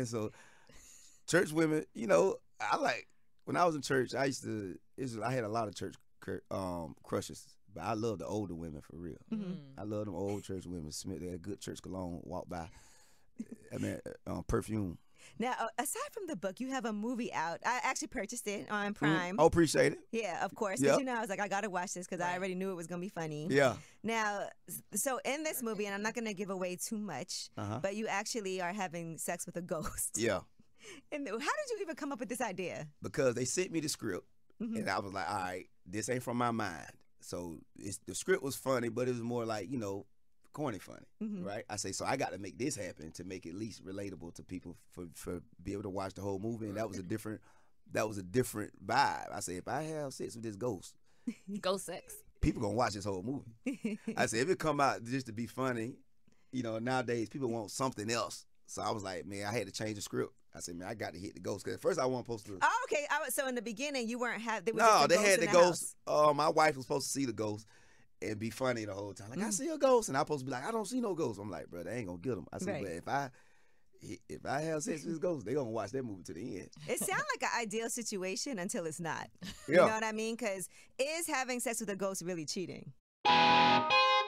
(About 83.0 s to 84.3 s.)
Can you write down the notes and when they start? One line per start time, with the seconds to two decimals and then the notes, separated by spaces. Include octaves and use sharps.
83.26 B2 G#4 B4
83.70 D#4
83.90 G#4 C5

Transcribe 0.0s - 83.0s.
So, church women, you know, I like when I was in church. I used to. It was, I had a lot of church um, crushes. But I love the older women for real. Mm-hmm. I love them old church women. Smith, they had good church cologne. Walk by. I mean, um, perfume. Now, uh, aside from the book, you have a movie out. I actually purchased it on Prime. Oh, appreciate it. Yeah, of course. Yep. you know, I was like, I gotta watch this because I already knew it was gonna be funny. Yeah. Now, so in this movie, and I'm not gonna give away too much, but you actually are having sex with a ghost. Uh-huh. Yeah. And how did you even come up with this idea? because they sent me the script Mm-hmm. and I was like, all right, this ain't from my mind. So it's, the script was funny, but it was more like, you know, corny funny, Mm-hmm. right? I say, so I got to make this happen to make it at least relatable to people for, for be able to watch the whole movie. And that was a different, that was a different vibe. I say, if I have sex with this ghost, Ghost sex. people gonna watch this whole movie. I say if it come out just to be funny, you know, nowadays people want something else. So I was like, man, I had to change the script. I said, man, I got to hit the ghost because at first I wasn't supposed to. Oh, okay. I was, so in the beginning, you weren't have. Was No, they had the the ghost. Uh, my wife was supposed to see the ghost and be funny the whole time. Like, Mm. I see a ghost, and I'm supposed to be like, I don't see no ghost. I'm like, bro, they ain't gonna get them. I said, Right. but if I if I have sex with this ghost, they gonna watch that movie to the end. It sounds like an ideal situation until it's not. Yeah. You know what I mean? Because is having sex with a ghost really cheating?